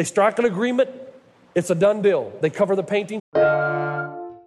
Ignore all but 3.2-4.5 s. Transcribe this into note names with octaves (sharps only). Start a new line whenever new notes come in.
D3 F4 A4 D#5 F#5 F6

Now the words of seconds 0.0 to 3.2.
strike an agreement, it's a done deal. They cover the painting,